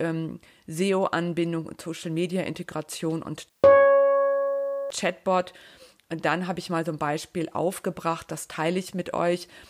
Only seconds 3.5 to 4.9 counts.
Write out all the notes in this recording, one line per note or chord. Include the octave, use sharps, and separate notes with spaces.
C#5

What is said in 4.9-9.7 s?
Chatbot. Und dann habe ich mal so ein Beispiel aufgebracht, das teile ich mit euch